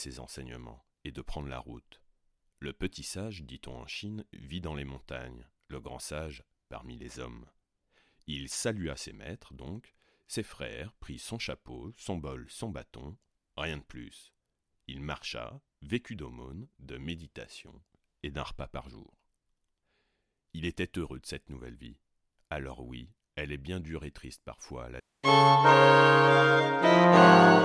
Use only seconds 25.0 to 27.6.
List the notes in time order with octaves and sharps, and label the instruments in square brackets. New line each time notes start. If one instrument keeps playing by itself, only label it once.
[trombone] C#3 [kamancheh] A4 C#6
[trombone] C#3 [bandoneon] D#4 A#4 [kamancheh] C5 C#5
[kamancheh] F5
[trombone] F3 [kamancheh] E4 D#5
[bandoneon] G#2 C3 D#3 [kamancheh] C#5 F#5